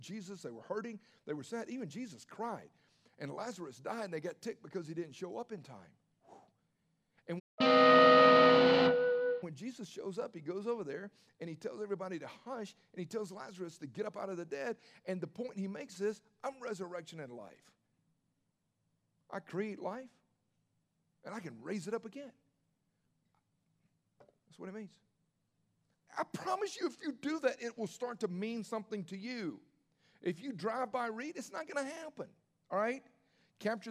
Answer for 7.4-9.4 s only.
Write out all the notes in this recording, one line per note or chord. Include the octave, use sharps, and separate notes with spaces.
E2 C4 B4 D#5